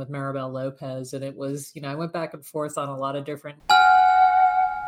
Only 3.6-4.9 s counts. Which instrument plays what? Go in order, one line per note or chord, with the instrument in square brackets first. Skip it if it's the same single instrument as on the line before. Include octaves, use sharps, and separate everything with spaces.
[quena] F#5 [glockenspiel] G#5 F6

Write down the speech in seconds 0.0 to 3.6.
with Maribel Lopez. And it was, you know, I went back and forth on a lot of different